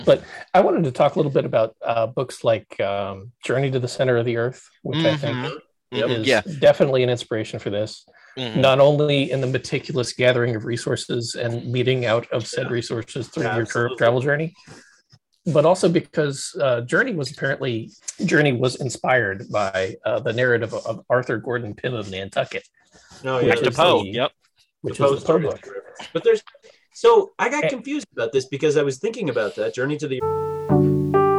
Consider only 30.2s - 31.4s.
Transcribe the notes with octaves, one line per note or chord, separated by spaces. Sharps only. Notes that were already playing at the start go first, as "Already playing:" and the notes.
Already playing: F#2 D3 A4
F#2 D3 G3 D4 F#4
G4